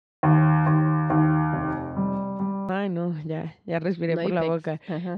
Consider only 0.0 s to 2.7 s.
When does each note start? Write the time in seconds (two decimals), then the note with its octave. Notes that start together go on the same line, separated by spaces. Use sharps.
0.23 D#2
0.66 D#2
1.10 D#2
1.53 F1
1.97 G3
2.40 G3